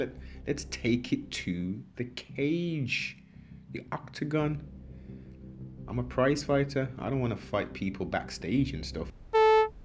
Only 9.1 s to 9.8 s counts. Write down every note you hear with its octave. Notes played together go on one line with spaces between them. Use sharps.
A4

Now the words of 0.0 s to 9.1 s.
Let let's take it to the cage, the octagon. I'm a prize fighter. I don't want to fight people backstage and stuff.